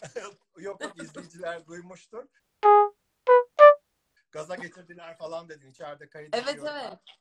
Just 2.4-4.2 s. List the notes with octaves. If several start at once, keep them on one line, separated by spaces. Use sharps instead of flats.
G#4
B4
D5